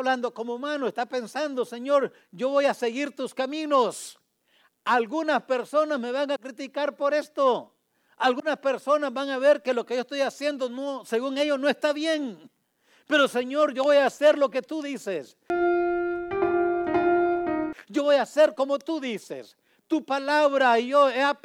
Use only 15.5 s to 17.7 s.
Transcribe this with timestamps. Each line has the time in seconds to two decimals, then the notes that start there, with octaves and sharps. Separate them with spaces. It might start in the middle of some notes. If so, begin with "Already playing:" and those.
Already playing: F4
16.31 G4
16.42 F4
16.87 D#4
16.94 F4
17.47 D#4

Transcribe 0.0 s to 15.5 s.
hablando como humano, está pensando, Señor, yo voy a seguir tus caminos. Algunas personas me van a criticar por esto. Algunas personas van a ver que lo que yo estoy haciendo no, según ellos no está bien. Pero Señor, yo voy a hacer lo que tú dices.